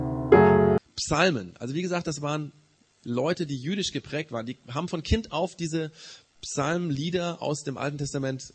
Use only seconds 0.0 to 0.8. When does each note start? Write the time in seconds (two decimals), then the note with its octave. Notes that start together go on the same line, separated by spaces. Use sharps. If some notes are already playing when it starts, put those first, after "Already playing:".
Already playing: D2 C3 D#3
0.32 F#2 C#3 F#3 A3 G#4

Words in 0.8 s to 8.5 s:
Psalmen. Also wie gesagt, das waren Leute, die jüdisch geprägt waren. Die haben von Kind auf diese Psalmlieder aus dem Alten Testament